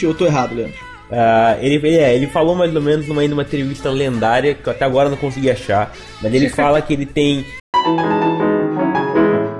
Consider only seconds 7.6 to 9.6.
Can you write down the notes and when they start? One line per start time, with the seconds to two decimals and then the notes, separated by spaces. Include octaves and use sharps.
7.74 B5
7.85 E3 A5
7.98 G#5
8.03 G#3 D#4
8.10 A5
8.22 E3 A5
8.40 G#3 B3 D#4
8.59 D#3
8.76 F#3 C#4 E4
8.95 C#3 G#5
9.13 E3 G#3 B3 E4
9.31 A2